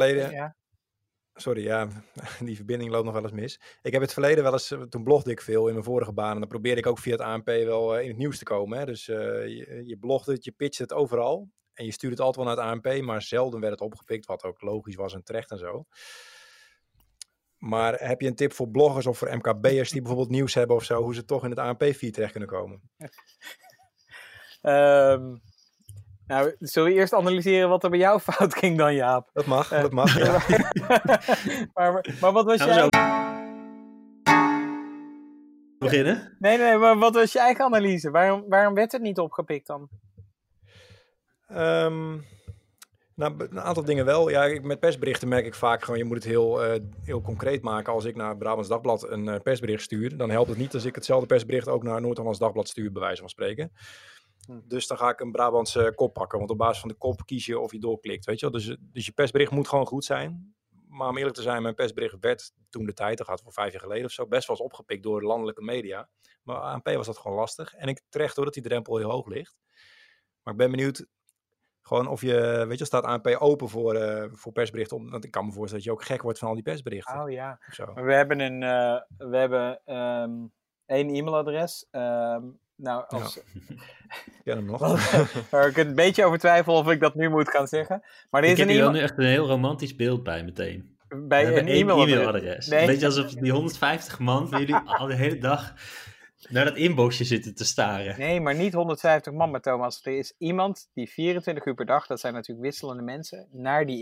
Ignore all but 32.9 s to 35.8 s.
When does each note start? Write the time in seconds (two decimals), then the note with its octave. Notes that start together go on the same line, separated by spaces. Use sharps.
32.93 A3 C#4 F#4 G5
34.26 A#3 D4 F#4 G#4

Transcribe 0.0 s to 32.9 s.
Verleden... Ja. Sorry, ja, die verbinding loopt nog wel eens mis. Ik heb het verleden wel eens, toen blogde ik veel in mijn vorige baan. En dan probeerde ik ook via het ANP wel in het nieuws te komen. Hè. Dus uh, je, je blogde het, je pitchte het overal. En je stuurde het altijd wel naar het ANP, maar zelden werd het opgepikt. Wat ook logisch was en terecht en zo. Maar heb je een tip voor bloggers of voor MKB'ers die bijvoorbeeld nieuws hebben of zo, hoe ze toch in het ANP-feed terecht kunnen komen? um, Nou, zullen we eerst analyseren wat er bij jou fout ging dan, Jaap? Dat mag, uh, dat mag, ja. maar, maar, maar, wat was Gaan je eigen...